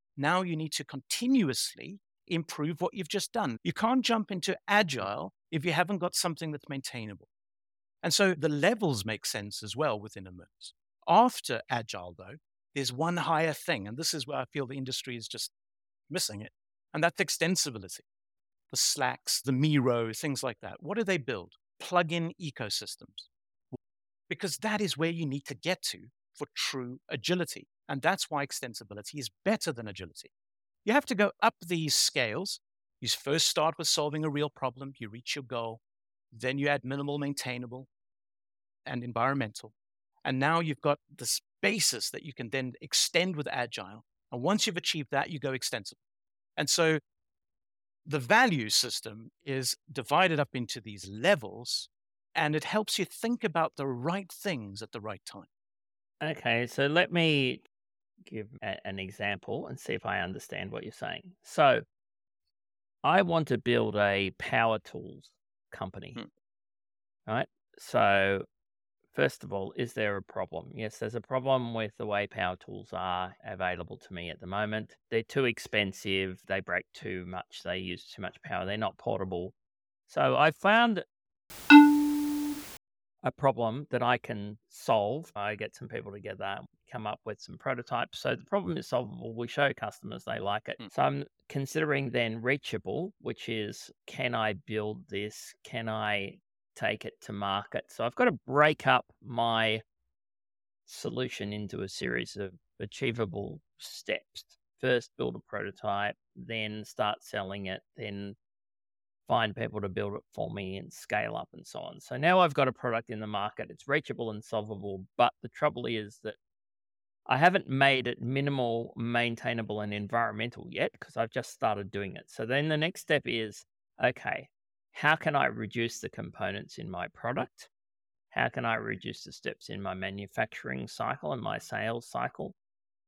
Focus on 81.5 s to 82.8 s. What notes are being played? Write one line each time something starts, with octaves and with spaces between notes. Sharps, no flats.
D4